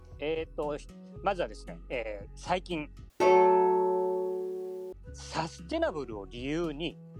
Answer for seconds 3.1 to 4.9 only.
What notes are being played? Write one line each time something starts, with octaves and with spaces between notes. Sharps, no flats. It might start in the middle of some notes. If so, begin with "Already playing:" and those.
F#3 A3 F#4 A4 C#5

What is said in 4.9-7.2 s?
サステナブルを理由に、